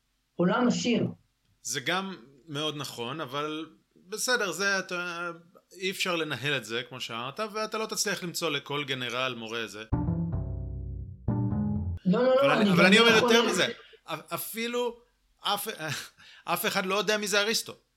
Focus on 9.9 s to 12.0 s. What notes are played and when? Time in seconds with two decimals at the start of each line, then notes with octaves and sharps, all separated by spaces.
9.92 C#2 B2 F3 D4
10.07 F#2 E3 F3
10.32 B1 F#2 C3
11.28 A#2 G3 D4
11.50 E2 G#2 D3 G#3
11.75 F2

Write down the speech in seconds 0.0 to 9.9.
עולם עשיר. זה גם מאוד נכון, אבל בסדר, זה אתה... אי אפשר לנהל את זה, כמו שאמרת, ואתה לא תצליח למצוא לכל גנרל מורה זה.